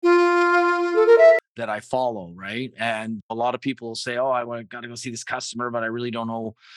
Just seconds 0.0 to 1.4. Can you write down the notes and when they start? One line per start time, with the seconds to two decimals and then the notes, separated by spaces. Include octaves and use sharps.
0.03 F4
0.96 A4
1.07 A#4
1.18 E5